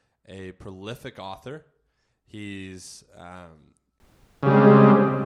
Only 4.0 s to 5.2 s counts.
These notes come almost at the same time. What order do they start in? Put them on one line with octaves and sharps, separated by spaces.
C#3 G3 G#3 C4